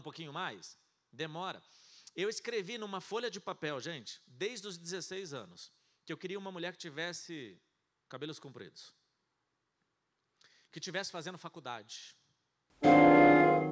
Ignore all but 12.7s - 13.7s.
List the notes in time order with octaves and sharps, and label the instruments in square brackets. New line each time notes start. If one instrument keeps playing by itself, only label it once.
[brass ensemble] G1 F4 G#4 [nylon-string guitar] D#3 F#3 C4 [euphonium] D4 [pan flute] F5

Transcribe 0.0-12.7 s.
pouquinho mais? Demora. Eu escrevi numa folha de papel, gente, desde os 16 anos, que eu queria uma mulher que tivesse cabelos compridos, que tivesse fazendo faculdade.